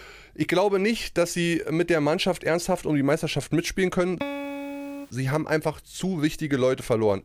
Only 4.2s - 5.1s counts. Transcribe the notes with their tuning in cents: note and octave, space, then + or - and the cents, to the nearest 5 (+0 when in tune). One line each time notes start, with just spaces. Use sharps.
C#4 +30